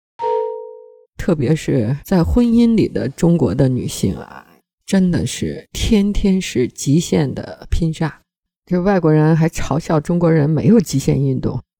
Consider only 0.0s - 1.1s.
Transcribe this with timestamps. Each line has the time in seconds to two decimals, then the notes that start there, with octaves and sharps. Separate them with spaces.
0.19 A4 B4 A5 A#5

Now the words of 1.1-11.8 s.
特别是在婚姻里的中国的女性啊，真的是天天是极限的拼杀。这外国人还嘲笑中国人没有极限运动，